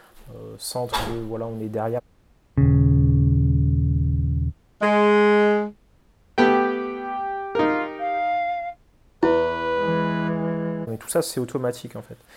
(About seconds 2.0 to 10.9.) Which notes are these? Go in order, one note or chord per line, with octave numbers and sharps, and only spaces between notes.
D#1 C#3
G#3
A3 B3 G4 G5
D#4 F4 A#4
F5
E2 E4 B4
E3 G#3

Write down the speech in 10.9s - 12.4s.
Mais tout ça, c'est automatique en fait.